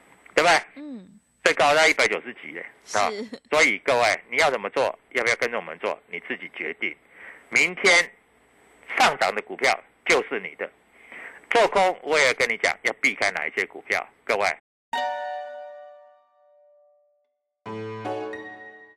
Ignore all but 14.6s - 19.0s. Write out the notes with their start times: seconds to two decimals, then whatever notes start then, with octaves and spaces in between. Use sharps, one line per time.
14.93 D5 F#5 A#5
17.66 A2 A3
18.05 D#4 F#4 A4 C#5 G#5
18.33 A#6